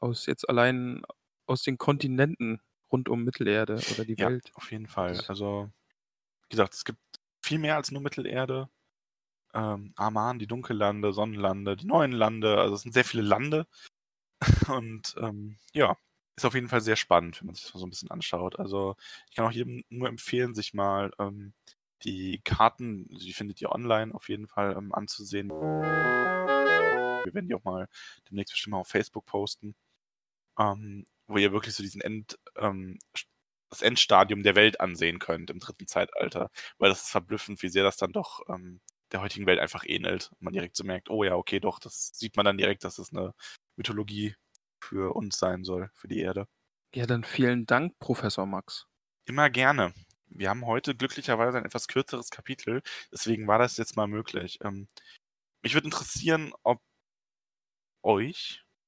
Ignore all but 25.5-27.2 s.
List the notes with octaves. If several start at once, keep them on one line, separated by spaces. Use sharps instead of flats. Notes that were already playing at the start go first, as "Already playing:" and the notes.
Already playing: D#2
D#3
E2 G#4
B2
F#3
C#4 G#4
G#4
E2
A4
B2
B4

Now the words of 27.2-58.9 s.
Wir werden die auch mal demnächst bestimmt mal auf Facebook posten, ähm, wo ihr wirklich so diesen End, ähm, das Endstadium der Welt ansehen könnt im dritten Zeitalter, weil das ist verblüffend, wie sehr das dann doch ähm, der heutigen Welt einfach ähnelt. Und man direkt so merkt, oh ja, okay, doch, das sieht man dann direkt, dass es eine Mythologie für uns sein soll, für die Erde. Ja, dann vielen Dank, Professor Max. Immer gerne. Wir haben heute glücklicherweise ein etwas kürzeres Kapitel, deswegen war das jetzt mal möglich. Ähm, mich würde interessieren, ob euch,